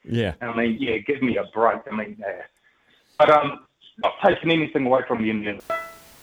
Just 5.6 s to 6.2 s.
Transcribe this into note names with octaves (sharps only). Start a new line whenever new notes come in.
E5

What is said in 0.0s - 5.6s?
Yeah. I mean, yeah, give me a break. I mean, yeah. But um, not taking anything away from the Indians.